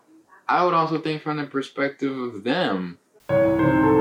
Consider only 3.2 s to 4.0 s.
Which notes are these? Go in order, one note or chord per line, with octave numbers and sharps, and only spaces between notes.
C2 C#5
C3 D#3 C5
A4